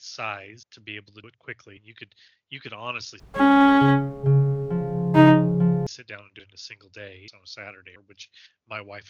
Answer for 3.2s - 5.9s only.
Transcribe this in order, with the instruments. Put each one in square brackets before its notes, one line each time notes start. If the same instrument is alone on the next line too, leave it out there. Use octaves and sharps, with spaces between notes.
[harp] G#3 [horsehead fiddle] C#4
[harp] C#3
C#3
F3
[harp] C#3 [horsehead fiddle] D#4
[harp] F3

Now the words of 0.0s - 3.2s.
size to be able to do it quickly. You could you could honestly